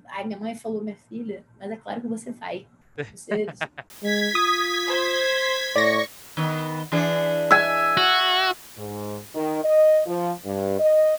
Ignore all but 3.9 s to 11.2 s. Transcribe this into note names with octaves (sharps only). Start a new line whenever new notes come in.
G#3 G#6 B6
F4 D#6
C5
A2 D5 C#6 A#6
D#3 B3
E3 D4 G#4
E5 G#5
F#4
G#2
D#3
D#5
F3
G2
D#5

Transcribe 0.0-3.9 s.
Ai, minha mãe falou, minha filha, mas é claro que você vai. Você,